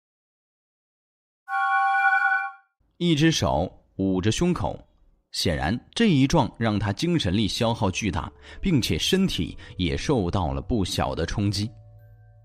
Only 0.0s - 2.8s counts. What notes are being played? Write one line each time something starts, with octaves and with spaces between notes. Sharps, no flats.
G5 C#6 F6 F#6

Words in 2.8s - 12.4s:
一只手捂着胸口，显然，这一撞让他精神力消耗巨大，并且身体也受到了不小的冲击。